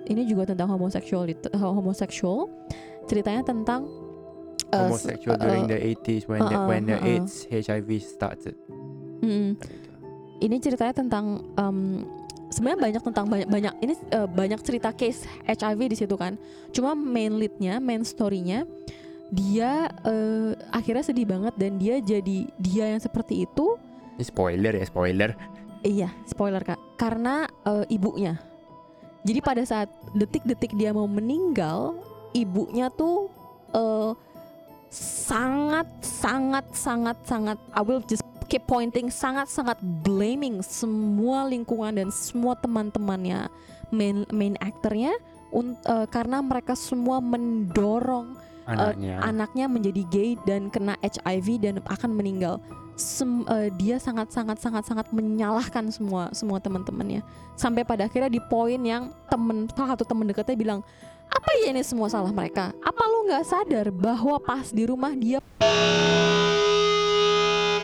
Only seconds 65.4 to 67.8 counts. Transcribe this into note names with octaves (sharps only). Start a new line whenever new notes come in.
G#4 E5